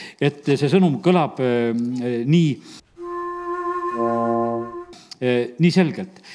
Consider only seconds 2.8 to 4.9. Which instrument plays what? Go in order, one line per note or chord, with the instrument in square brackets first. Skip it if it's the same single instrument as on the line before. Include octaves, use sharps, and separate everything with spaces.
[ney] F4
[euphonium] A#2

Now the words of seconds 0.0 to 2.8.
et see sõnum kõlab äh, nii